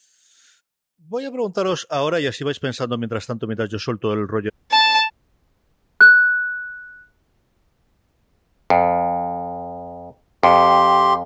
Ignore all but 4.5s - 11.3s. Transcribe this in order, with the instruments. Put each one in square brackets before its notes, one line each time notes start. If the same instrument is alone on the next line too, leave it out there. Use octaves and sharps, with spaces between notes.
[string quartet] A5
[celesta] F#6
[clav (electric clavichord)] F2
[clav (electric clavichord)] F2 [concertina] G4 C6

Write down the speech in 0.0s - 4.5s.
Voy a preguntaros ahora, y así vais pensando mientras tanto, mientras yo suelto el rollo